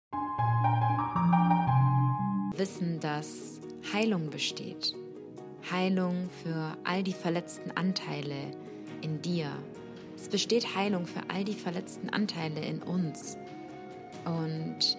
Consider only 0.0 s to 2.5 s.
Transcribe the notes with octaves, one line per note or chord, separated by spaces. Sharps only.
D4 G#5 C6
A#2 G#5 C6
D4 G5 A#5
G#5 C6
D4
A#5 D6
F3 A#5 D6
G5 A#5
D4
G5 A#5
C3 G#5 C6
D4
G3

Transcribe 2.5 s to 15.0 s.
wissen, dass Heilung besteht. Heilung für all die verletzten Anteile in dir. Es besteht Heilung für all die verletzten Anteile in uns. Und